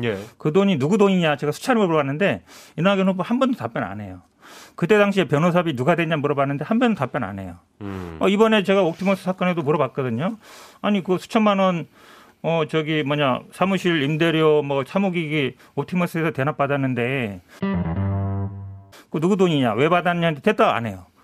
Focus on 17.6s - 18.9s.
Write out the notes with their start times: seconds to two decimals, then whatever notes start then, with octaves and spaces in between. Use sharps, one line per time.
17.62 G3
17.74 F2
17.85 E2
17.96 G2